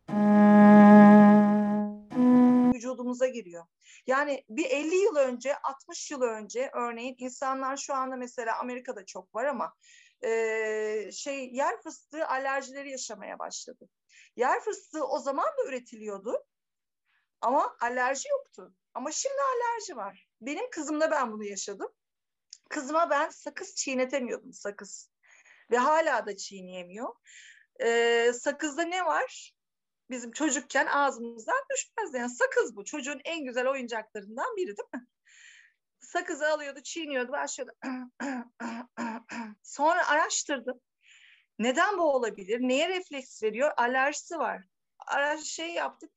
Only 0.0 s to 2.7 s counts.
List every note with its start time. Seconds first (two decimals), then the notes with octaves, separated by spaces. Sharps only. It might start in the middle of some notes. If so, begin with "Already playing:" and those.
0.14 G#3
2.15 B3